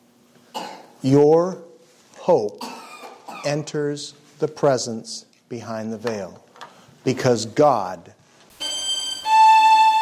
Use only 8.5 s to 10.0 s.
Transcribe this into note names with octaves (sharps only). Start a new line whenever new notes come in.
G6
A5